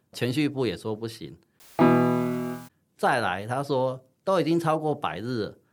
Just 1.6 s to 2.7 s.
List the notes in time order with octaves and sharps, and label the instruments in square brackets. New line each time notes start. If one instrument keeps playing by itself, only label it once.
[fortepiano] B2 E3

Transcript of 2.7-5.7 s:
再来，他说都已经超过百日了，